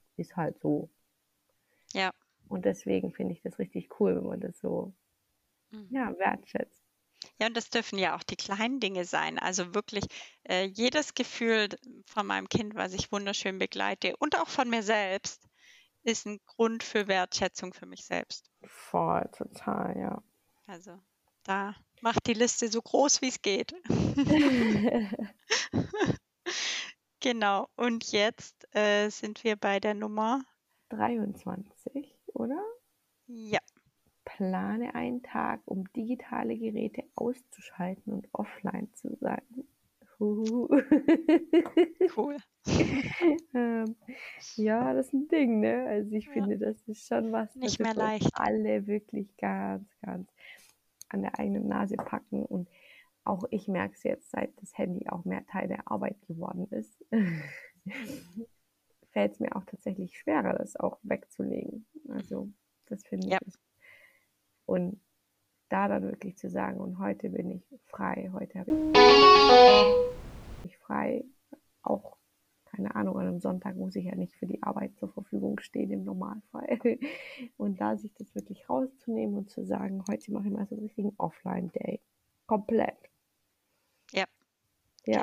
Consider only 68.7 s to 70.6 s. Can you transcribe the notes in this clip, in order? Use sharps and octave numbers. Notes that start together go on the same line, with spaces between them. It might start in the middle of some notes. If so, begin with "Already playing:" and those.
Already playing: D#4
B3 G#4
C#4
F#4
C#4
B3 B4
G#3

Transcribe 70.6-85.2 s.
ich frei, auch keine Ahnung, an einem Sonntag muss ich ja nicht für die Arbeit zur Verfügung stehen im Normalfall. Und da sich das wirklich rauszunehmen und zu sagen, heute mache ich mal so einen richtigen Offline-Day. Komplett. Ja, Ja,